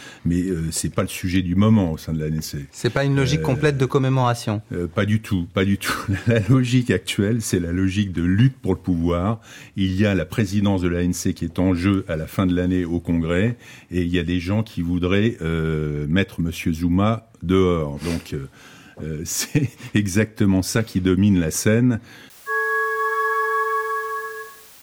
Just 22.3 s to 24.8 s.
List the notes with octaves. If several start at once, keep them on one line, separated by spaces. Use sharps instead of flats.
A4 C#6 G#6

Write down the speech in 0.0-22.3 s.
mais euh, c'est pas le sujet du moment au sein de l'ANC. C'est pas une logique complète de commémoration. pas du tout, pas du tout. La logique actuelle, c'est la logique de lutte pour le pouvoir. Il y a la présidence de l'ANC qui est en jeu à la fin de l'année au Congrès, et il y a des gens qui voudraient mettre Monsieur Zuma dehors. Donc c'est exactement ça qui domine la scène.